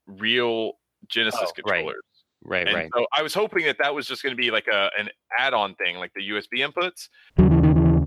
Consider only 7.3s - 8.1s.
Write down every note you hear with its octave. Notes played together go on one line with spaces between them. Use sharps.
D#2 C#3 F#3
E3
D#3
E3